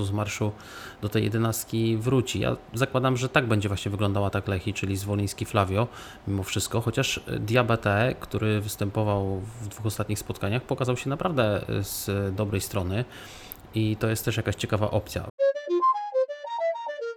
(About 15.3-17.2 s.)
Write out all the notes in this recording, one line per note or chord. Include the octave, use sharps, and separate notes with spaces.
C#5
D5
F4
C6
G#5
C5
D5
A#5
E5
A#5
D5
A#4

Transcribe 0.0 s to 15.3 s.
z marszu do tej jedenastki wróci. Ja zakładam, że tak będzie właśnie wyglądała tak Lechi, czyli Zwoliński Flavio mimo wszystko, chociaż Diabete, który występował w dwóch ostatnich spotkaniach, pokazał się naprawdę z dobrej strony. I to jest też jakaś ciekawa opcja.